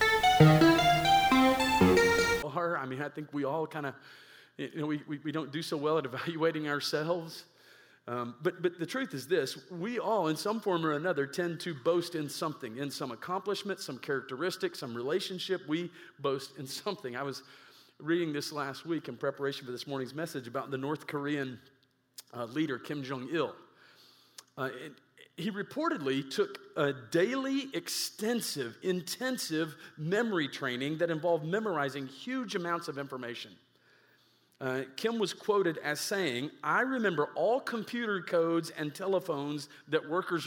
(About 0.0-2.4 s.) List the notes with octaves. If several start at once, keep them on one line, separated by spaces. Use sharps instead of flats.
A4
F#5
D#3
E4
F5
G5
C4
A5
F#2
A#4
A#4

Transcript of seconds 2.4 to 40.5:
are. I mean, I think we all kind of, you know, we, we, we, don't do so well at evaluating ourselves. Um, but, but the truth is this we all, in some form or another, tend to boast in something, in some accomplishment, some characteristic, some relationship. We boast in something. I was reading this last week in preparation for this morning's message about the North Korean uh, leader, Kim Jong il. Uh, he reportedly took a daily, extensive, intensive memory training that involved memorizing huge amounts of information. Uh, Kim was quoted as saying, I remember all computer codes and telephones that workers